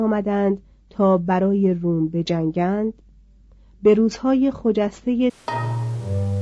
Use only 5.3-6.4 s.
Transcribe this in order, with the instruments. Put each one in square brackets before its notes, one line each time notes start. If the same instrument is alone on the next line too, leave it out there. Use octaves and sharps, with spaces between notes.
[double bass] A#2 C#3 [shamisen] D#4
[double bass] G2